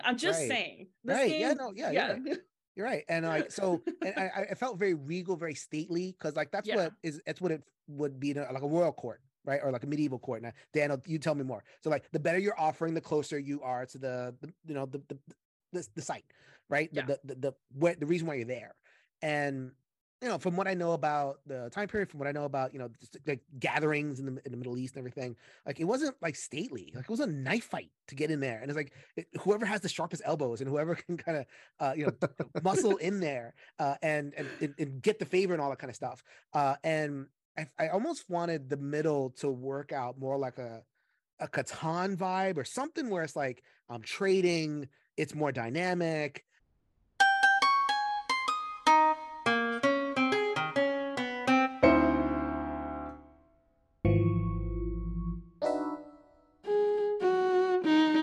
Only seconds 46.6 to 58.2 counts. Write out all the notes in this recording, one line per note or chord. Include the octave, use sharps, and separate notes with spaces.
G5
G5
C#6
G#5
C6
D#6
D#4
A#3
C#4
C4
G#4
D#3
C#4
B3
C4
D2 C4 D#4 E4 C5 C#7
G#1 E3 F3 C#6
D4 D#4 F#4 B4 E5
G#4
F#4
D#4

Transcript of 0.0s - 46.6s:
I'm just Right. saying. Right, yeah, no, yeah, you're You're right, and like so, and I, I felt very regal, very stately, because like that's Yeah. what is that's what it would be like a royal court, right, or like a medieval court. Now, Daniel, you tell me more. So like the better you're offering, the closer you are to the, the you know the the the, the site, right? The, Yeah. the the the where, the reason why you're there, and you know from what I know about the time period, from what I know about you know just, like gatherings in the in the Middle East and everything, like it wasn't like stately, like it was a knife fight to get in there, and it's like it, whoever has the sharpest elbows and whoever can kind of uh, you know muscle in there uh, and, and and get the favor and all that kind of stuff. Uh, and I, I almost wanted the middle to work out more like a a Catan vibe or something where it's like I'm trading, it's more dynamic.